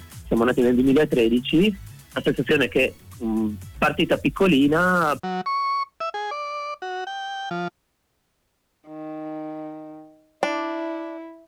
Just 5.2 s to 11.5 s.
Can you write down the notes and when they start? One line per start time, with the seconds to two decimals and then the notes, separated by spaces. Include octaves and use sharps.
5.24 F#3
5.46 C#6
6.00 E5
6.14 G#4
6.31 D5
6.82 F#4
7.07 G5
7.51 F3
8.88 D#3
10.43 D4 E4